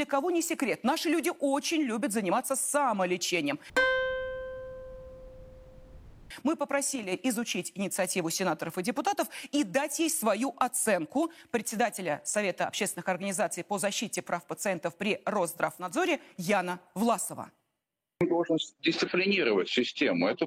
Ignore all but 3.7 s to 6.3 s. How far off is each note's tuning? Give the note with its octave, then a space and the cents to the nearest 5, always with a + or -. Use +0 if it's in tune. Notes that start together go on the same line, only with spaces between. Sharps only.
C5 -15